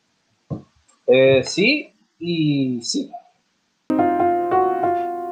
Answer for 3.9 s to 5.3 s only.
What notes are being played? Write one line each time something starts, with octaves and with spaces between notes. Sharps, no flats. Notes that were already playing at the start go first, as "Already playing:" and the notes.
Already playing: C4 D#4
F4
F4
F#4
F4